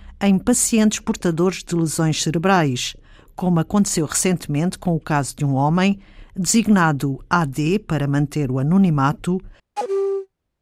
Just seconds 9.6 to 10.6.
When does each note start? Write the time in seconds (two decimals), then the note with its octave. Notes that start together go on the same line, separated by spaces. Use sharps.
9.77 G#5
9.82 B4
9.88 G4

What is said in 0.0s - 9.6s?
em pacientes portadores de lesões cerebrais, como aconteceu recentemente com o caso de um homem, designado AD para manter o anonimato,